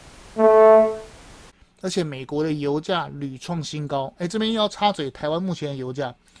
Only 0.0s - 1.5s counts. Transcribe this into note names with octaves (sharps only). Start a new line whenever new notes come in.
A3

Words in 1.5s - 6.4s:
而且美国的油价屡创新高。哎，这边又要插嘴，台湾目前的油价，